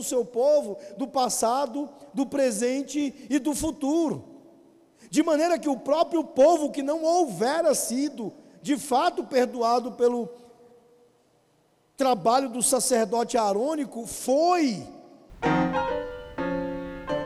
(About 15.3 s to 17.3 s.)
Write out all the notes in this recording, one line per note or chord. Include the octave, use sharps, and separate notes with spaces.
F2 D#3 F3 C4 A#4 F#5
C5 G#5 A#5 F6
D4 B4
F3 C#4
D3 D4 C5